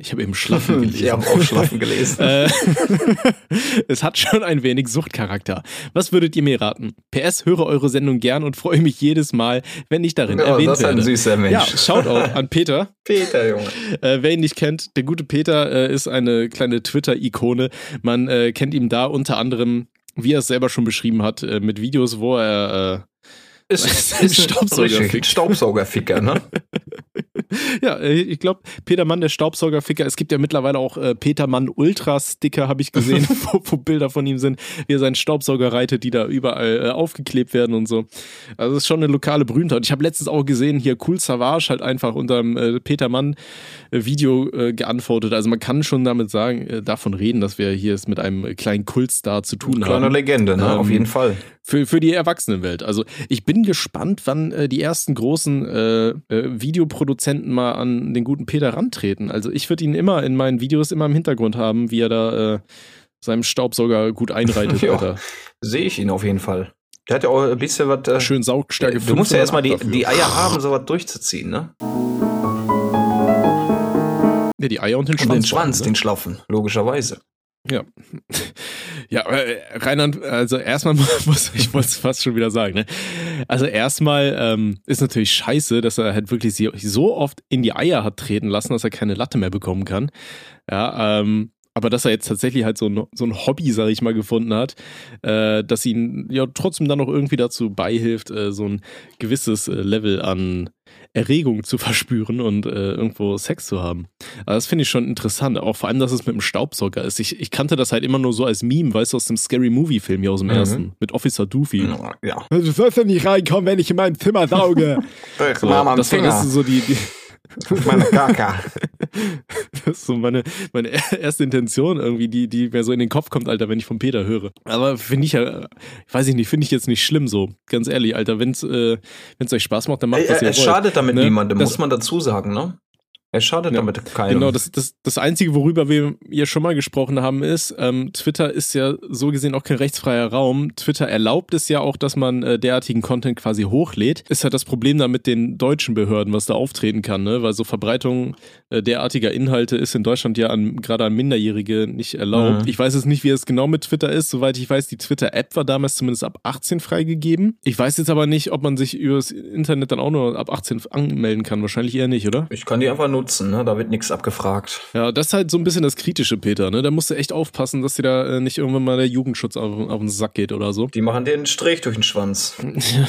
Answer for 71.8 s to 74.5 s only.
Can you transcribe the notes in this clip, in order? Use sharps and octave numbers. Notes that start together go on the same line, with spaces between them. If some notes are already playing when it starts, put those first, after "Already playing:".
Already playing: B2 A3 D#4
B2
A3 D#4
A2 C#6
G#3 C#4 B5
A2 G#5
F#5
G#3 C#4
E5
D#3 G#5
A3 D#4
D#3
A3 D#4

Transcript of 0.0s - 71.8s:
Ich habe eben Schlaffen gelesen. Ich habe auch Schlaffen gelesen. Äh, es hat schon ein wenig Suchtcharakter. Was würdet ihr mir raten? PS höre eure Sendung gern und freue mich jedes Mal, wenn ich darin ja, erwähnt das ist ein süßer Mensch. Ja, schaut auch an Peter. Peter, Junge. Äh, wer ihn nicht kennt, der gute Peter äh, ist eine kleine Twitter-Ikone. Man äh, kennt ihn da unter anderem, wie er es selber schon beschrieben hat, äh, mit Videos, wo er äh, ist, ist ein Staubsaugerficker. Staubsaugerficker, ne? ja, äh, ich glaube, Peter Mann, der Staubsaugerficker, es gibt ja mittlerweile auch äh, Peter Mann Ultra-Sticker, habe ich gesehen, wo, wo, Bilder von ihm sind, wie er seinen Staubsauger reitet, die da überall äh, aufgeklebt werden und so. Also das ist schon eine lokale Berühmtheit. Ich habe letztens auch gesehen, hier Cool Savage halt einfach unter dem äh, Peter Mann äh, Video äh, geantwortet. Also man kann schon damit sagen, davon reden, dass wir hier es mit einem kleinen Kultstar zu tun Kleine haben. Kleine Legende, ne? Ähm, auf jeden Fall für, für die Erwachsenenwelt. Also ich bin gespannt, wann äh, die ersten großen äh, äh, Videoproduzenten mal an den guten Peter rantreten. Also ich würde ihn immer in meinen Videos immer im Hintergrund haben, wie er da äh, seinem Staubsauger gut einreitet. Sehe ich ihn auf jeden Fall. Der hat ja auch ein bisschen was. Äh, Schön Saugstärke. Du musst ja erstmal die, die Eier haben, sowas durchzuziehen, ne?